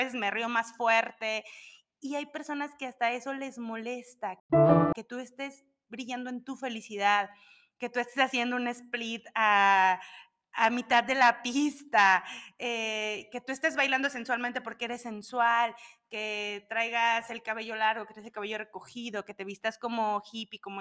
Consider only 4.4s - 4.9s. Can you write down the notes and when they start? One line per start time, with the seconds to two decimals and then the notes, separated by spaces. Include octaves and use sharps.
4.52 D3 E4 E5
4.69 E3 D4 D5